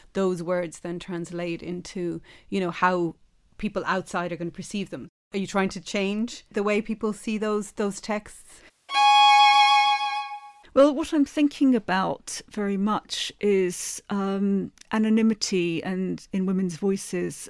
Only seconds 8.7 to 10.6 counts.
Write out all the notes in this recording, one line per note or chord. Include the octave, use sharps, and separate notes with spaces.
G#5 C#6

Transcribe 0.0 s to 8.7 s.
those words then translate into, you know, how people outside are going to perceive them? Are you trying to change the way people see those those texts?